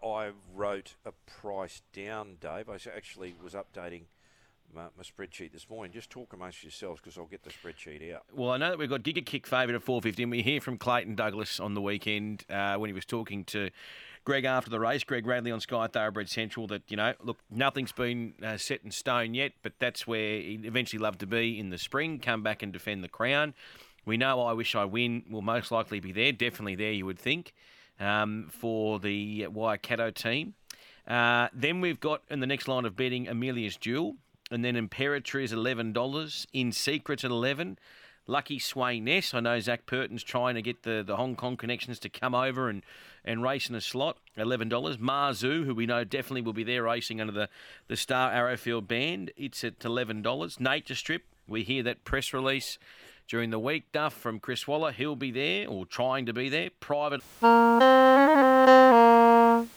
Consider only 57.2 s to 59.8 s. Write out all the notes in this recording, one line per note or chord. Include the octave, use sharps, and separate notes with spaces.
A#3
C4
C#4
D#4
C#4
C4
C4
A#3